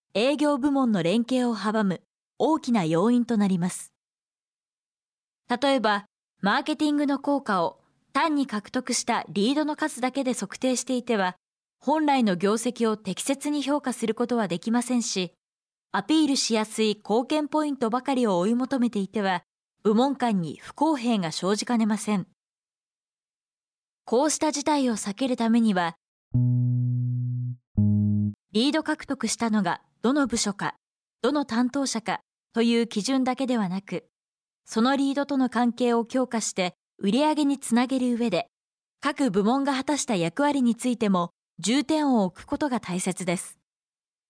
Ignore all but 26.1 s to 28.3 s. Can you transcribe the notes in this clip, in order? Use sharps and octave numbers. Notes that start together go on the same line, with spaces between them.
B2
G#2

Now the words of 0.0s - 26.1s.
営業部門の連携を阻む大きな要因となります。例えば、マーケティングの効果を単に獲得したリードの数だけで測定していては、本来の業績を適切に評価することはできませんし、アピールしやすい貢献ポイントばかりを追い求めていては、部門間に不公平が生じかねません。こうした事態を避けるためには、